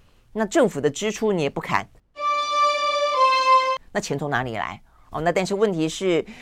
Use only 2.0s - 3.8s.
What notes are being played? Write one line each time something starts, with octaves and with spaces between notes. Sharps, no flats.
D5 D6
C5 C6